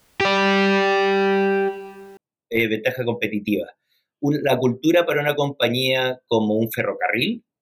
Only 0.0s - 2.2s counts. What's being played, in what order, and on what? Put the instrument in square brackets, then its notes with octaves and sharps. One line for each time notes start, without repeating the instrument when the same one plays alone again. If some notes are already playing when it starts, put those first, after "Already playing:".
[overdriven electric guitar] G4 D5